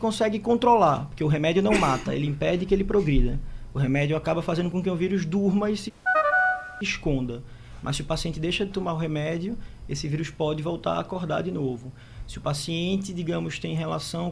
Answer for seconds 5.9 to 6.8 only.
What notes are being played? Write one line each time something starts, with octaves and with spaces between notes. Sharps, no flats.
F#5
D#5
D5
F#5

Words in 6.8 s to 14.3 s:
esconda. Mas se o paciente deixa de tomar o remédio, esse vírus pode voltar a acordar de novo. Se o paciente, digamos, tem relação